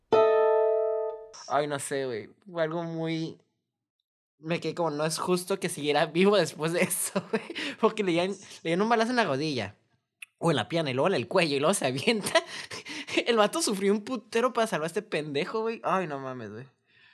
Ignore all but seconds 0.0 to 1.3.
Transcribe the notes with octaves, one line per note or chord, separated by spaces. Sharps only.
A4 D#5 E5